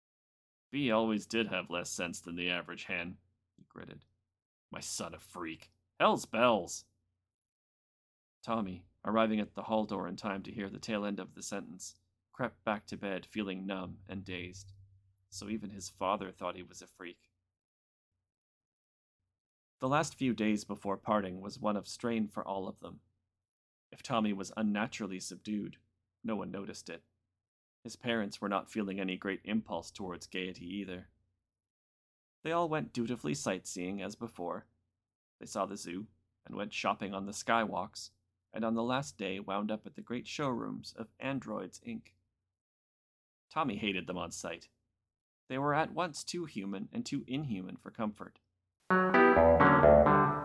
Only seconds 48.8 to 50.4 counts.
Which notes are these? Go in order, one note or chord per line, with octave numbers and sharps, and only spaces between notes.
F#3
B3 E4 G4
E2
D3 F#3 A#3 C#4
D2
D3 G3